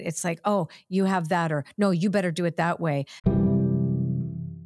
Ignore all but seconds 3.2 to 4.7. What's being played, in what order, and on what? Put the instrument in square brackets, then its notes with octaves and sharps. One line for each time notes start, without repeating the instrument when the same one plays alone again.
[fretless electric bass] F#2 C3 E3 G3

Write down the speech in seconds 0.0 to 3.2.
It's like, oh, you have that, or no, you better do it that way.